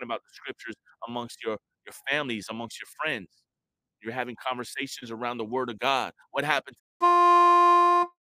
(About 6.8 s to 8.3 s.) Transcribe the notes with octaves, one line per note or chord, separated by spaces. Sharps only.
F4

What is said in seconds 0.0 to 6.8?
about the scriptures amongst your your families, amongst your friends. You're having conversations around the word of God. What happened